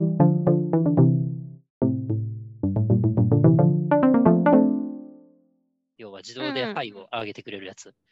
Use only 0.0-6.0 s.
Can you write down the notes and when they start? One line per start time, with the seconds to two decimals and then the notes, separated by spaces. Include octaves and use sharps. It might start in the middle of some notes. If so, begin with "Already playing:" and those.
Already playing: E3 G3
0.20 D3 F3
0.47 D3 F3
0.73 E3
0.86 D3
0.97 C3 E3
1.82 A2 C3
2.10 A2
2.63 G2
2.76 A2
2.90 G2 A#2
3.04 A2
3.17 G2 A#2
3.32 A#2 D3
3.44 C3 E3
3.59 D3 F3
3.91 D4
4.03 C4
4.14 A#3
4.25 F3 A3
4.46 D4
4.53 A3 C4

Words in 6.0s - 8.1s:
要は自動でうんうん牌を上げてくれるやつ。